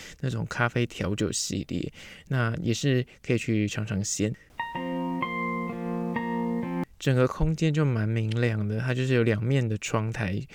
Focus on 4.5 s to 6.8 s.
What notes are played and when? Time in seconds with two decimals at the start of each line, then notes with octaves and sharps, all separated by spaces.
4.60 A#5
4.75 F3 C4 A#5
5.22 F3 A#3 C6
5.69 F3 A#3
6.16 F3 A#3 A#5
6.63 F3 C4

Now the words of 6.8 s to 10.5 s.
整个空间就蛮明亮的，它就是有两面的窗台